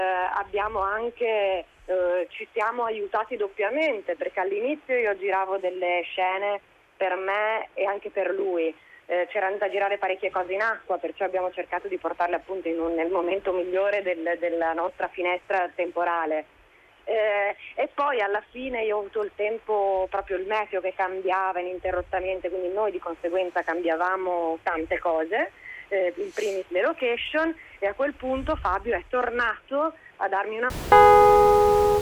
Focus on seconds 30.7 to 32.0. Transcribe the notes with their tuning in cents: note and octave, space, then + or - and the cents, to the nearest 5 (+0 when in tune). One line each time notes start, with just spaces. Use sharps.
G#4 -5 B4 +10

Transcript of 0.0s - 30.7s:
abbiamo anche, eh, ci siamo aiutati doppiamente perché all'inizio io giravo delle scene per me e anche per lui. eh, c'erano da girare parecchie cose in acqua, perciò abbiamo cercato di portarle appunto un- nel momento migliore del- della nostra finestra temporale. Eh, e poi alla fine io ho avuto il tempo, proprio il meteo che cambiava ininterrottamente, quindi noi di conseguenza cambiavamo tante cose, eh, in primis le location e a quel punto Fabio è tornato a darmi una